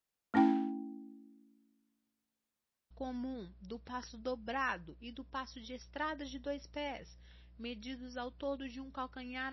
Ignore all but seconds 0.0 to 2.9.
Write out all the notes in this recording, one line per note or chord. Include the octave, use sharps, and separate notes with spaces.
A3 C#4 E4 G5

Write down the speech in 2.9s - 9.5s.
comum, do passo dobrado e do passo de estrada de dois pés, medidos ao todo de um calcanhar